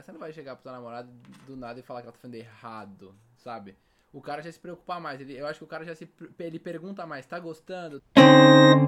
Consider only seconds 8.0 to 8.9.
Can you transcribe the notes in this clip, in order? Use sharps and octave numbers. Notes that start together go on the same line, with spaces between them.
D3 C4 C#4 D#4 C5 A#6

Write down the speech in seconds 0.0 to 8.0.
Você não vai chegar pro seu namorado do nada e falar que ela tá fazendo errado, sabe? O cara já se preocupa mais. Ele, eu acho que o cara já se. Ele pergunta mais: tá gostando?